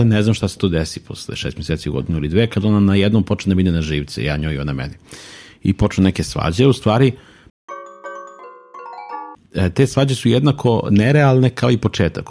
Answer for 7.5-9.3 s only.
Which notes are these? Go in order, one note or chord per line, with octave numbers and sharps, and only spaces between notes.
F4 G#4 C#5 C#6
D#6
F4 G#4 C#5 D#6
C#6
D#6
F#4 B4
F#4 B4 C#6
A#5
F#5
G#5
D#4 G#4 B4 A#5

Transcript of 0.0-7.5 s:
ne znam šta se to desi posle šest meseci, godinu ili dve, kad ona na jednom počne da mi ide na živce, ja njoj i ona meni. I počnu neke svađe, u stvari, E,